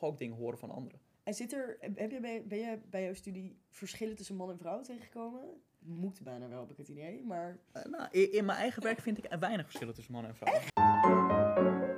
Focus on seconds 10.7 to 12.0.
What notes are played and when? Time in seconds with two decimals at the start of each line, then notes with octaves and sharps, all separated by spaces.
10.77 G#2 A5
10.94 A5
11.03 F#3 A3 C#4 C6
11.30 G#2 D#5
11.56 F#3 A3 C#4 C#5
11.82 C5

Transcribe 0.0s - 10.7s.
ook dingen horen van anderen. En zit er, heb je bij, ben je bij jouw studie verschillen tussen man en vrouw tegengekomen? Moet bijna wel, heb ik het idee. Maar... Eh, nou, in, in mijn eigen werk vind ik er weinig verschillen tussen mannen en vrouwen.